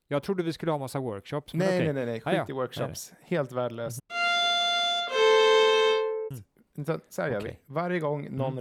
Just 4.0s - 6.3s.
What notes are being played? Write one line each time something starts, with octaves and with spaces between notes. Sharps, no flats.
F5
A4 C5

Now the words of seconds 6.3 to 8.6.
Mhm. Utan Så här gör vi. Varje gång någon Mm.